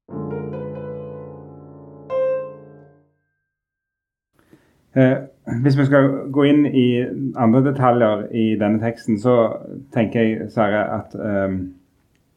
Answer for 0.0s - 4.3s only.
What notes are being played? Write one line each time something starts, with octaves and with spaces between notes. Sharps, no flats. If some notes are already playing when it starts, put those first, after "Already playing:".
F#2 D3 F3 G#3
A#4
B4
B4
C5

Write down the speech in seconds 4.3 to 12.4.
Eh, hvis vi skal gå inn i andre detaljer i denne teksten, så tenker jeg, Sverre, at um,